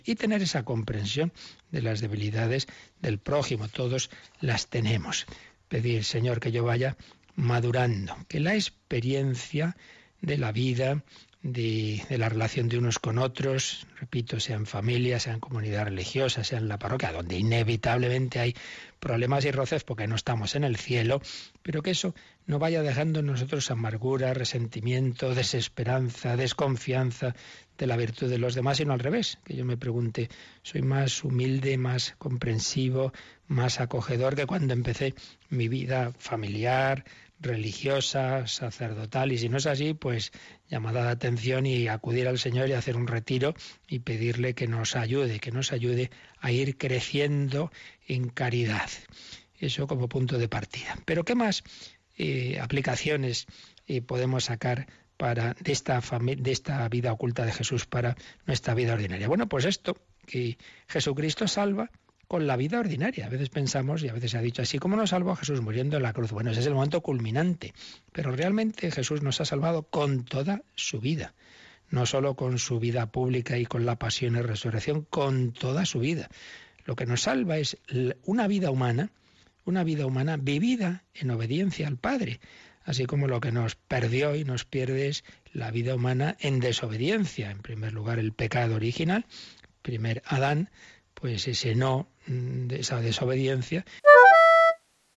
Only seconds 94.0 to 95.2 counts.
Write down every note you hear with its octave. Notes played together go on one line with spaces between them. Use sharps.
D5
B4
G5
E5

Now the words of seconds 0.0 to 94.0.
y tener esa comprensión de las debilidades del prójimo. Todos las tenemos. Pedir, Señor, que yo vaya madurando, que la experiencia de la vida, de, la relación de unos con otros, repito, sea en familia, sea en comunidad religiosa, sea en la parroquia, donde inevitablemente hay problemas y roces porque no estamos en el cielo, pero que eso no vaya dejando en nosotros amargura, resentimiento, desesperanza, desconfianza de la virtud de los demás, sino al revés, que yo me pregunte, soy más humilde, más comprensivo, más acogedor que cuando empecé mi vida familiar, religiosa, sacerdotal, y si no es así, pues llamada de atención y acudir al Señor y hacer un retiro y pedirle que nos ayude, que nos ayude a ir creciendo en caridad. Eso como punto de partida. Pero ¿qué más eh, aplicaciones eh, podemos sacar para de esta, de esta vida oculta de Jesús para nuestra vida ordinaria? Bueno, pues esto, que Jesucristo salva con la vida ordinaria. A veces pensamos, y a veces se ha dicho así, ¿cómo nos salvó Jesús muriendo en la cruz? Bueno, ese es el momento culminante, pero realmente Jesús nos ha salvado con toda su vida, no solo con su vida pública y con la pasión y resurrección, con toda su vida. Lo que nos salva es una vida humana, una vida humana vivida en obediencia al Padre, así como lo que nos perdió y nos pierde es la vida humana en desobediencia. En primer lugar, el pecado original, primer Adán, pues ese no, mm, esa desobediencia,